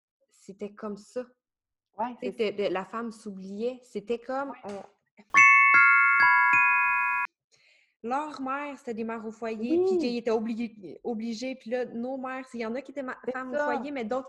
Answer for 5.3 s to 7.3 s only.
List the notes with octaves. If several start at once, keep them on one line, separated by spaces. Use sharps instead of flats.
C#6 A6 C7 C#7 E7
F6 G#6 C7
B5 G#6
D#7